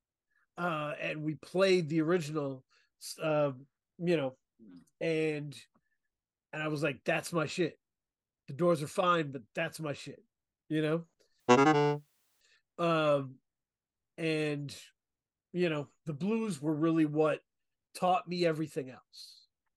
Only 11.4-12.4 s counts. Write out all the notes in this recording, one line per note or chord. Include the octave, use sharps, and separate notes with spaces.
B2
C#3
D#3
D3